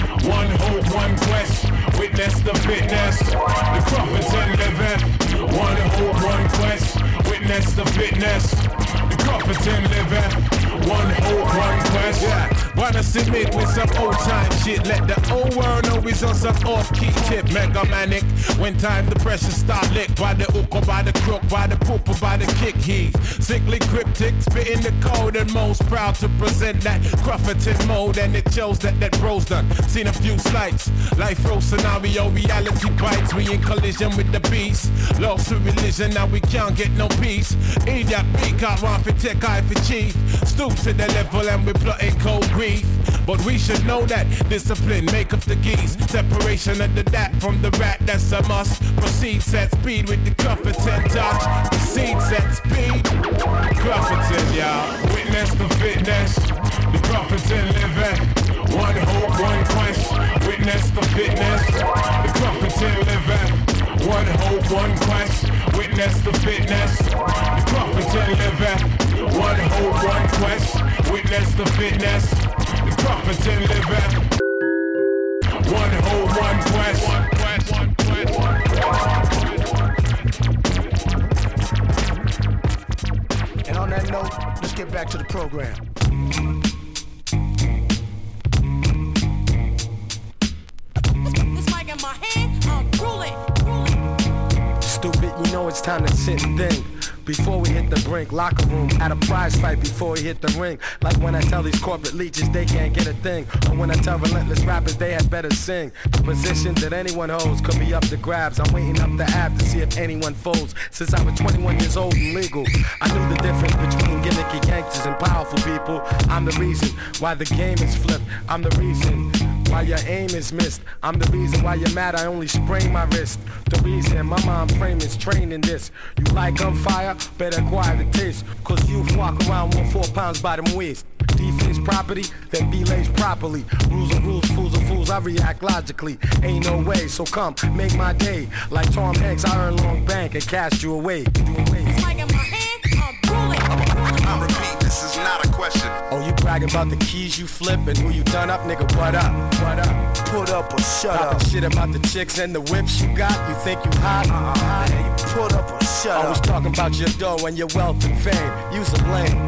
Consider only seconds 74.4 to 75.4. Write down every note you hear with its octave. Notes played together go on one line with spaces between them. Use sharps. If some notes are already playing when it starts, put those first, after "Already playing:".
Already playing: E4 G4 C5 F#6
E4 G#6
G4 C5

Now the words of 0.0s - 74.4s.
One hope, one quest. Witness the fitness, the Grafferton liveth. One hope, one quest. Witness the fitness, the Grafferton liveth. One hope, one quest. Hennessy mid with some old time shit. Let the old world know he's on some off key tip. Mega manic. When time the pressure start lick by the hook or by the crook, by the poop or by the kick. He's sickly cryptic, spitting the code and most proud to present that Crufferton mode. And it shows that that bro's done. Seen a few slights. Life row scenario, reality bites. We in collision with the beast. Lost to religion, now we can't get no peace. Eat that beat, can't run for tech, I for chief. Stoop to the level and we plotting cold grief. But we should know that discipline make up the geese. Separation of the dat from the rat, that's a must. Proceed, set speed with the Clufferton touch. Proceed, set speed. Clufferton, y'all. Witness the fitness. The Clufferton living. One hope, one quest. Witness the fitness. The Clufferton living. One hope, one quest. Witness the fitness. The Clufferton living. One hope, one quest. Witness the fitness. The Clufferton living.